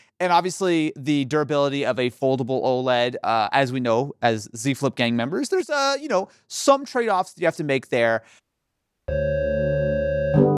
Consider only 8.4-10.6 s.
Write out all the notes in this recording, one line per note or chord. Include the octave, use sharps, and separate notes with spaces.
D2 C5 C#5
D3 G3 B3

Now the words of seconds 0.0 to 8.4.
and obviously the durability of a foldable OLED, uh, as we know as Z Flip gang members, there's uh you know some trade offs that you have to make there.